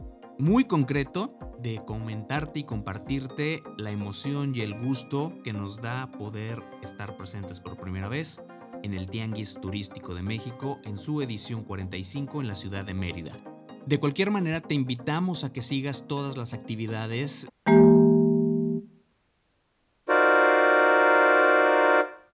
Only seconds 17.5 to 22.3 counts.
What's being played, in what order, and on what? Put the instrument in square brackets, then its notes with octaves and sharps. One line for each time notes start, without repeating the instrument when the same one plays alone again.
[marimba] E3 G#3 A#3 G4
[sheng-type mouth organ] D#4 F4 F#4 A#4 C5 D5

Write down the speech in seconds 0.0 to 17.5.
muy concreto de comentarte y compartirte la emoción y el gusto que nos da poder estar presentes por primera vez en el Tianguis Turístico de México en su edición 45 en la ciudad de Mérida. De cualquier manera, te invitamos a que sigas todas las actividades